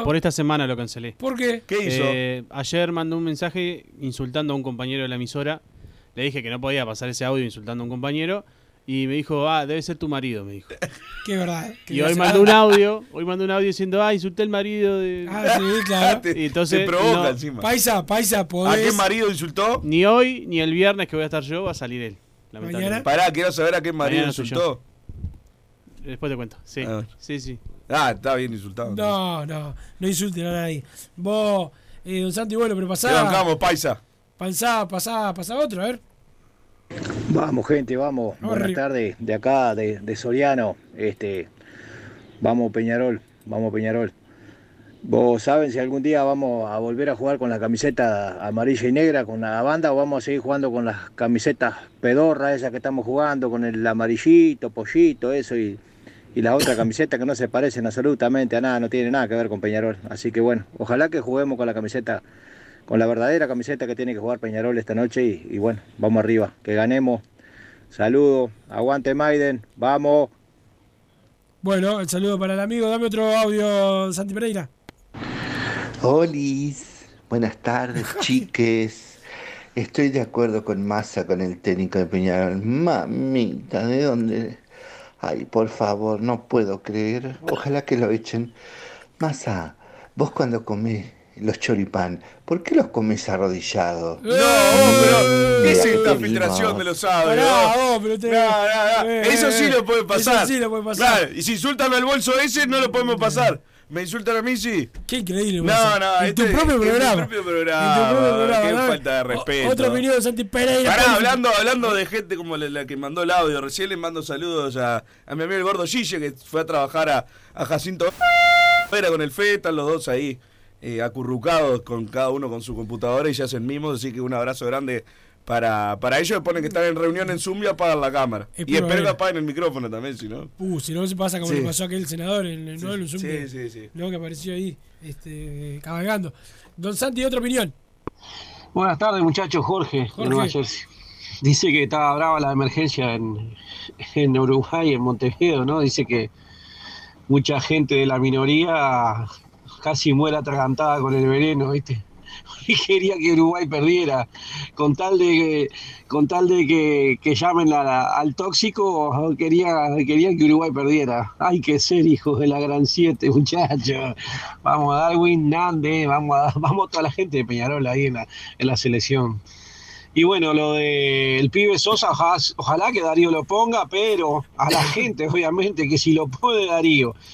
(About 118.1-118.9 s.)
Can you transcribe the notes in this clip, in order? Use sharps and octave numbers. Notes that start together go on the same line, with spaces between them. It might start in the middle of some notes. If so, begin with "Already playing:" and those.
F5